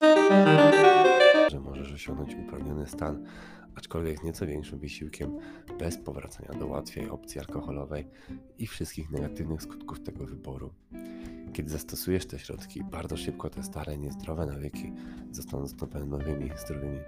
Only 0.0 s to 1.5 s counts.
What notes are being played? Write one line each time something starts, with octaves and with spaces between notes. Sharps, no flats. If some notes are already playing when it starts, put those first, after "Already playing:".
D#4
G4
G3
D#3
D4
G4
F#4
C5
D5
D#4